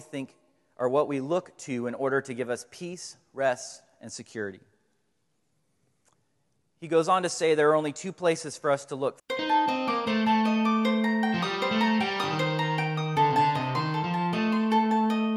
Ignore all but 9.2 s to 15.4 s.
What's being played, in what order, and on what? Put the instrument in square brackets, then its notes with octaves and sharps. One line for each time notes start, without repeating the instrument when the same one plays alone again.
[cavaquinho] C5
[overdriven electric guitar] D#4
[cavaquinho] A5
[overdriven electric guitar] C4 [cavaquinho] D#5
[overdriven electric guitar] A#3 [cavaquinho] D6
[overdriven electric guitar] A3 [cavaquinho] C5
[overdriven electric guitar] A3 [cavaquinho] A5
[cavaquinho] D#5
D6
C5
A#5
G5
[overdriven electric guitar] F3
[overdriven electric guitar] G3 [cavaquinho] D#6
[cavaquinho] C5
[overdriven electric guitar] A3
[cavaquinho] A#5
[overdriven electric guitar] G3 [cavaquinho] G5
[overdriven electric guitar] D3 [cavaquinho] D#6
[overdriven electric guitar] D#3
[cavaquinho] C5
A#5
G5
D#6
[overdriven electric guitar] D3 [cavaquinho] A4
[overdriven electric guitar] C3
[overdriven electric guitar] D3 [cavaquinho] A5
[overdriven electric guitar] C3 [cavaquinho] D#5
[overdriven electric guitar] D#3 [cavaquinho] C6
[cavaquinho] A4
[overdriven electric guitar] F3
[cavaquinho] A5
[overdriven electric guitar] A3 [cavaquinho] D#5
[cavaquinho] C6
A4
A5
D#5